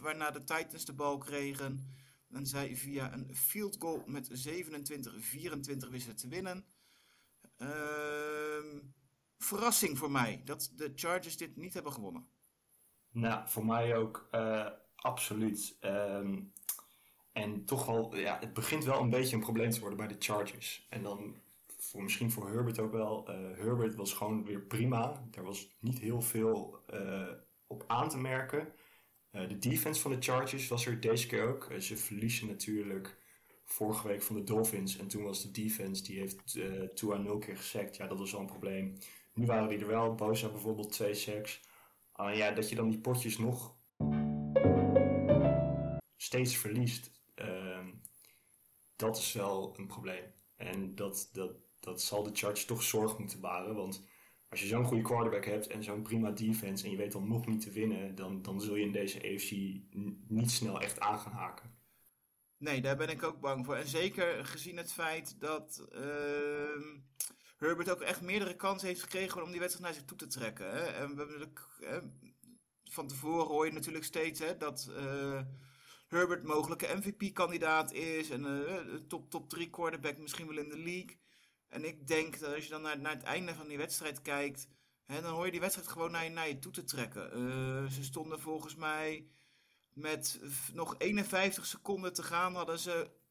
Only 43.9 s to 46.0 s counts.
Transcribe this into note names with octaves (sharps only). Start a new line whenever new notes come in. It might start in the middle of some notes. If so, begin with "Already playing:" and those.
D2 D3 A3
C#5
G1 F2 D3 G3 A#4
C#5
C#2 C#3 E3 D5
E5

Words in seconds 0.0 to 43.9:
Waarna de Titans de bal kregen. En zij via een field goal met 27-24 wisten te winnen. Ehm, verrassing voor mij dat de Chargers dit niet hebben gewonnen. Nou, voor mij ook eh, absoluut. Ehm, en toch wel, ja, het begint wel een beetje een probleem te worden bij de Chargers. En dan voor, misschien voor Herbert ook wel. Eh, Herbert was gewoon weer prima. Er was niet heel veel eh, op aan te merken. Eh, de defense van de Chargers was er deze keer ook. Ze verliezen natuurlijk vorige week van de Dolphins. En toen was de defense, die heeft eh Tua nul keer gesackt. Ja, dat was wel een probleem. Nu waren die er wel. Bosa bijvoorbeeld twee sacks. Alleen ja, dat je dan die potjes nog